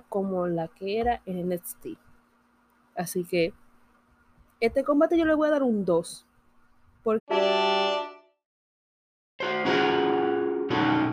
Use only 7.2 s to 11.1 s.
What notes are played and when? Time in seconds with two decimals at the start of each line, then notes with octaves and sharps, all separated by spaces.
7.30 G3 D4 F#4 E5 A5
9.40 F#4 C5
9.65 C#4 F4 F#4 G#4 F#5 A#5
10.70 B2 D3 C#4 D#4 F#4 A4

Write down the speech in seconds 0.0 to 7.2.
como la que era en NXT. Así que este combate yo le voy a dar un 2. ¿Por